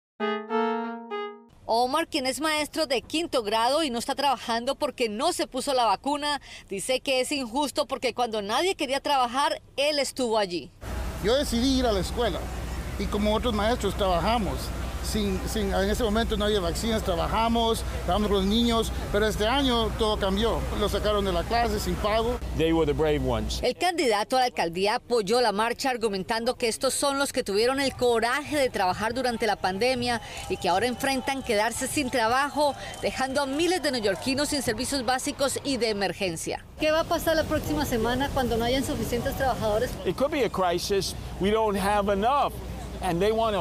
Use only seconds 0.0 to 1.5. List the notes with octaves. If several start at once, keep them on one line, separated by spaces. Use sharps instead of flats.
A3 G#4
A#3 A4
G#4